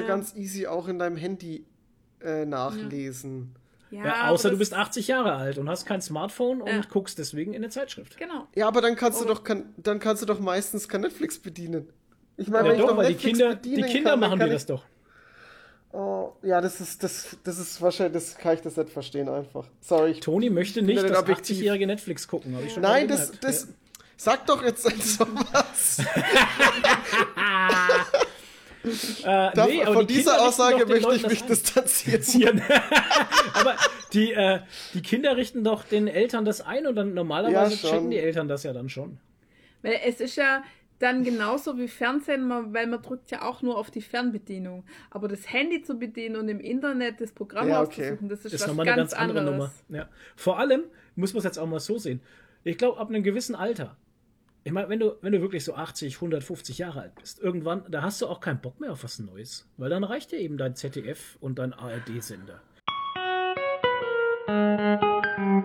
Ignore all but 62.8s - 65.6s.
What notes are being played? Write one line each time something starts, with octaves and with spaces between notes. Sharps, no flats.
C#6
F#4
C#5
B4
A#4
G#3
G#3
G#4
G6
G3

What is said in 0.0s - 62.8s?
ganz easy auch in deinem Handy äh, nachlesen. Ja, ja außer du bist 80 Jahre alt und hast kein Smartphone ja. und guckst deswegen in der Zeitschrift. Genau. Ja, aber dann kannst du doch kann, dann kannst du doch meistens kein Netflix bedienen. Ich meine, ja, wenn doch, ich weil Netflix die Kinder, die Kinder kann, machen dir das doch. Oh, ja, das ist, das, das ist wahrscheinlich, das kann ich das nicht verstehen einfach. Sorry. Ich Toni möchte nicht das 80-jährige Netflix gucken, habe ich schon Nein, das, das, sag doch jetzt sowas. Äh, Darf, nee, von die dieser Aussage möchte ich mich distanzieren. aber die, äh, die Kinder richten doch den Eltern das ein und dann normalerweise ja, checken die Eltern das ja dann schon. Weil es ist ja dann genauso wie Fernsehen, weil man drückt ja auch nur auf die Fernbedienung. Aber das Handy zu bedienen und im Internet das Programm ja, okay. auszusuchen, das ist, das ist was ganz eine ganz andere anderes. Nummer. Ja. Vor allem muss man es jetzt auch mal so sehen. Ich glaube, ab einem gewissen Alter ich meine, wenn du, wenn du wirklich so 80, 150 Jahre alt bist, irgendwann, da hast du auch keinen Bock mehr auf was Neues. Weil dann reicht dir eben dein ZDF und dein ARD-Sender.